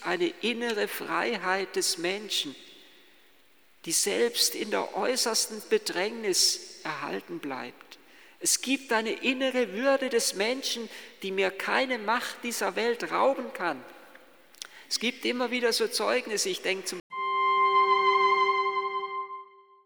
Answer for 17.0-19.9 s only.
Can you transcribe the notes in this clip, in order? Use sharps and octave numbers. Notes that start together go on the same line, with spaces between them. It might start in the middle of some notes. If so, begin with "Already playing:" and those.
G4 C6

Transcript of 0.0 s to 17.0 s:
eine innere Freiheit des Menschen, die selbst in der äußersten Bedrängnis erhalten bleibt. Es gibt eine innere Würde des Menschen, die mir keine Macht dieser Welt rauben kann. Es gibt immer wieder so Zeugnisse, ich denke zum